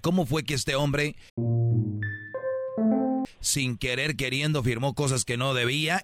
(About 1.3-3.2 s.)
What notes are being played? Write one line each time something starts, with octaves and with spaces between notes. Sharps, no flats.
A#2
G#2
A6
C5
A3
C4